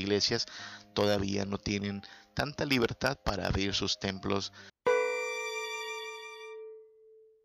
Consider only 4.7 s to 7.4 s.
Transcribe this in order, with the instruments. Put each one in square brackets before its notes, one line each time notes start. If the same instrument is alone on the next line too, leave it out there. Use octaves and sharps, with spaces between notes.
[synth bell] A4 [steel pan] B4 [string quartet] A#5 D6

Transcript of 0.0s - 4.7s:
iglesias todavía no tienen tanta libertad para abrir sus templos